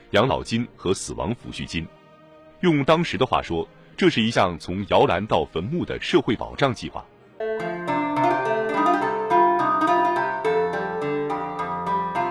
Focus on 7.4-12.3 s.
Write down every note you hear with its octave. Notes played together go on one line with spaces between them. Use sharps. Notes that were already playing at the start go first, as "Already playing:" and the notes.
Already playing: A3
F3
C3 D4
C3
F4
G4
A3
D4
G3 D#4
F4
G4
C3 A4
G3 F4
C3 D#4
D#4
G3 F4
F4
C3 G4
F2 A4
G3
D3
F2 G4
F2
G3
C3 F4